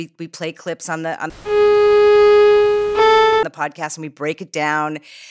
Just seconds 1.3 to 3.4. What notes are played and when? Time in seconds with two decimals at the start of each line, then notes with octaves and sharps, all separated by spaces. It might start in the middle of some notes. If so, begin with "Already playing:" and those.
1.48 G#4
2.96 A4